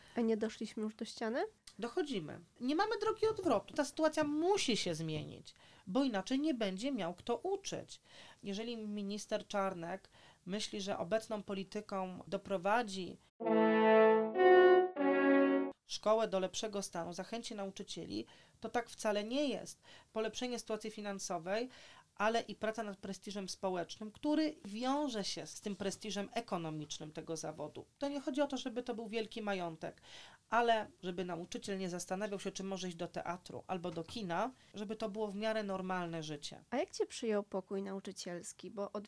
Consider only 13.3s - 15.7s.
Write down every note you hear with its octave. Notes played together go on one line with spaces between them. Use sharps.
E3 A3
D2 C3 C4 F4 F#4
D#2 F#3 C#4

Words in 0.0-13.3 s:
A nie doszliśmy już do ściany? Dochodzimy. Nie mamy drogi odwrotu. Ta sytuacja musi się zmienić, bo inaczej nie będzie miał kto uczyć. Jeżeli minister Czarnek myśli, że obecną polityką doprowadzi